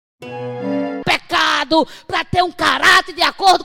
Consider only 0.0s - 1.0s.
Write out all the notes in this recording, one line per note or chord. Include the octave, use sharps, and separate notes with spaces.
B2 B3 G#5
G3 C#4 A4 F5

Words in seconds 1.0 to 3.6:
pecado, para ter um caráter de acordo